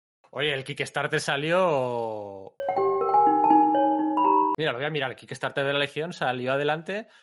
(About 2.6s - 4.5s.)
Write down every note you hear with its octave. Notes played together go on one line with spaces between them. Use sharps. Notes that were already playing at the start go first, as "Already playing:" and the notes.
Already playing: C#5
F#5
G4 G5
A#4
G5
G#5
D#4
A5
D#4 G#5
C#5
D#4
B5
G4 A#5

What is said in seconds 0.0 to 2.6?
Oye, el Kickstarter salió.